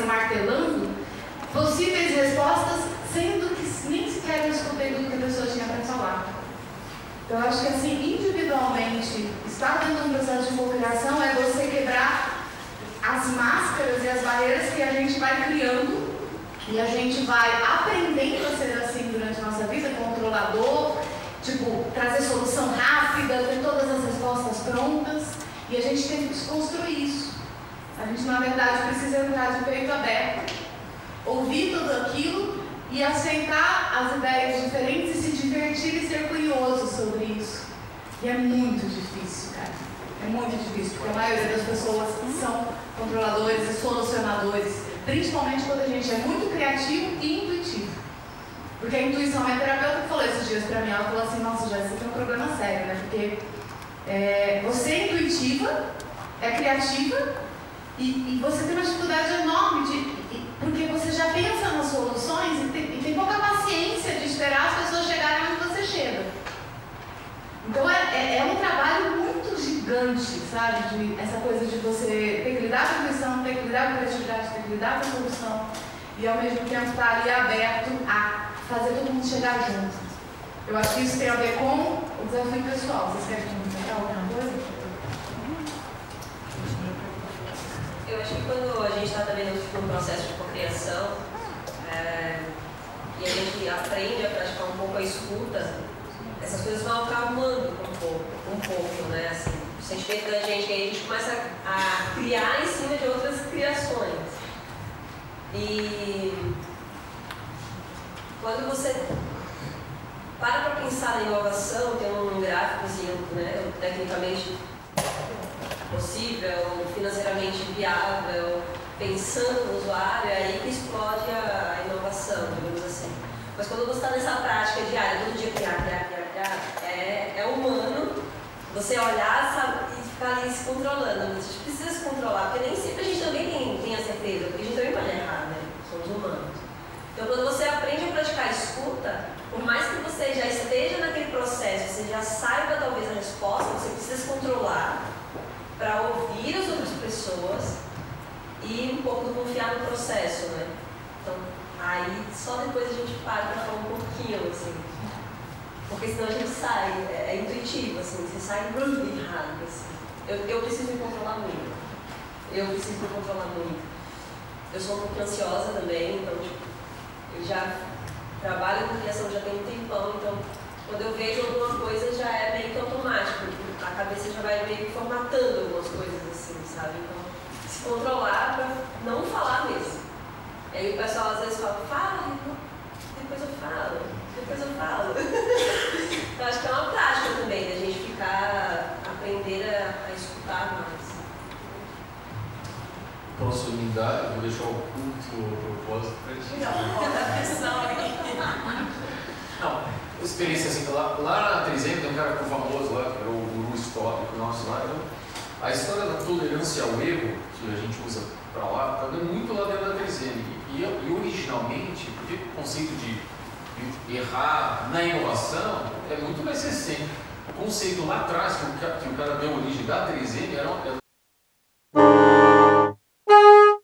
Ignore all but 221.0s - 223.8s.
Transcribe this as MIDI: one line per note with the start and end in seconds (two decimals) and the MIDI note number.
221.96 222.85 44
221.96 222.85 50
221.96 222.85 62
223.29 223.70 68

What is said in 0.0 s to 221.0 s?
martelando possíveis respostas, sendo que nem sequer eu escutei tudo que a pessoa tinha para falar? Então, eu acho que assim, individualmente, estar dentro de um processo de cocriação é você quebrar as máscaras e as barreiras que a gente vai criando e a gente vai aprendendo a ser assim durante a nossa vida, controlador, tipo, trazer solução rápida, ter todas as respostas prontas. E a gente tem que desconstruir isso. A gente, na verdade, precisa entrar de peito aberto, ouvir tudo aquilo e aceitar as ideias diferentes e se divertir e ser curioso sobre isso. E é muito difícil, cara. É muito difícil, porque a maioria das pessoas são controladores e solucionadores Principalmente quando a gente é muito criativo e intuitivo. Porque a intuição, é terapeuta falou esses dias pra mim, ela falou assim, nossa, já você tem um problema sério, né? Porque é, você é intuitiva, é criativa e, e, você tem uma dificuldade enorme de, porque você já pensa nas soluções e tem, e tem pouca paciência de esperar as pessoas chegarem onde você chega. Então é, é, é, um trabalho muito gigante, sabe? De, essa coisa de você ter que lidar com a intuição, ter que lidar com a criatividade, ter que lidar com a solução e ao mesmo tempo estar ali aberto a fazer todo mundo chegar junto. Eu acho que isso tem a ver com o desafio pessoal. Vocês querem comentar alguma coisa? Eu acho que quando a gente está também no processo de cocriação é, e a gente aprende a praticar um pouco a escuta, essas coisas vão acalmando um pouco, um pouco, né? Assim, o sentimento da gente, aí a gente começa a criar em cima de outras criações. E quando você para para pensar na inovação, tem um gráficozinho, né, tecnicamente possível, financeiramente viável, pensando no usuário, é aí que explode a inovação, digamos assim. Mas quando você está nessa prática diária, todo dia criar, criar, criar, criar, é, é humano você olhar sabe, e ficar ali se controlando. A gente precisa se controlar, porque nem sempre a gente também tem, tem a certeza, porque a gente também pode errar, né? Somos humanos. Então, quando você aprende a praticar a escuta, por mais que você já esteja naquele processo, você já saiba talvez a resposta, você precisa se controlar para ouvir as outras pessoas e um pouco confiar no processo, né? Então, Aí só depois a gente para para falar um pouquinho, assim. Porque senão a gente sai, é, é intuitivo, assim, você sai errado, assim. Eu, eu preciso me controlar muito. Eu preciso me controlar muito. Eu sou um pouco ansiosa também, então tipo, eu já trabalho com criação já tem um tempão, então quando eu vejo alguma coisa já é meio que automático, a cabeça já vai meio que formatando algumas coisas assim, sabe? Então, se controlar para não falar mesmo. E aí o pessoal às vezes fala, fala, depois eu falo, depois eu falo. então acho que é uma prática também, da gente ficar, aprender a, a escutar mais. Posso dar? vou deixar o culto o propósito para ti. Não, roda a pressão aqui. Não, experiência assim, lá, lá na 300 tem um cara famoso lá, que era o guru histórico nosso lá, eu, A história da tolerância ao erro, que a gente usa para lá, está muito lá dentro da 3M. E, e, originalmente, porque o conceito de, de, errar na inovação é muito mais recente. O conceito lá atrás, que o, que o cara deu origem da 3M, era, era